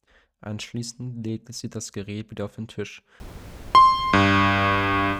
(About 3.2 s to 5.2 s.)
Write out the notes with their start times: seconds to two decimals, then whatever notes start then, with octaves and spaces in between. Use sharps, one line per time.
3.75 C6
4.13 G2